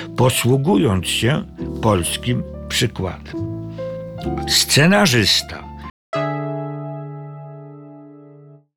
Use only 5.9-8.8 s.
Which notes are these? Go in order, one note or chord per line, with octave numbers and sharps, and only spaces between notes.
D3 G#4 E5